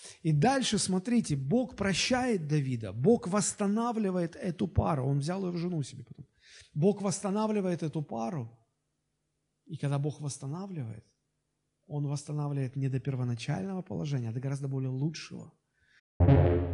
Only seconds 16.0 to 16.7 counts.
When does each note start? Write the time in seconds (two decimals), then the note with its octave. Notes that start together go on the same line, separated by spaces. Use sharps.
16.20 F2
16.28 C#3
16.36 F2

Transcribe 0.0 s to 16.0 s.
И дальше, смотрите, Бог прощает Давида, Бог восстанавливает эту пару, он взял ее в жену себе потом. Бог восстанавливает эту пару, и когда Бог восстанавливает, Он восстанавливает не до первоначального положения, а до гораздо более лучшего.